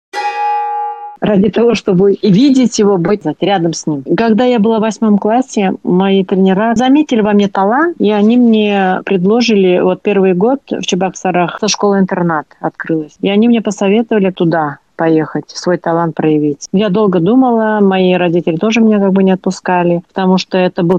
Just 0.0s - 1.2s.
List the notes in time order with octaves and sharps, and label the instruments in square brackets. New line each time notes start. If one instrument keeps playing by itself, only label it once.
[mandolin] G4 A#4 G#5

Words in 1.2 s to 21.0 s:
Ради того, чтобы видеть его, быть рядом с ним. Когда я была в восьмом классе, мои тренера заметили во мне талант, и они мне предложили, вот первый год в Чебоксарах школа-интернат открылась. И они мне посоветовали туда поехать, свой талант проявить. Я долго думала, мои родители тоже меня как бы не отпускали, потому что это был